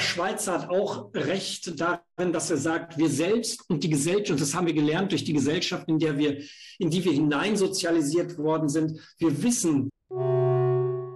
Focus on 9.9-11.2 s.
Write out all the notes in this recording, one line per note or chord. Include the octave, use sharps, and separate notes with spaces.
C3 F#4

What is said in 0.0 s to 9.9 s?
Schweizer hat auch Recht darin, dass er sagt, wir selbst und die Gesellschaft, und das haben wir gelernt durch die Gesellschaft, in der wir, in die wir hineinsozialisiert worden sind, wir wissen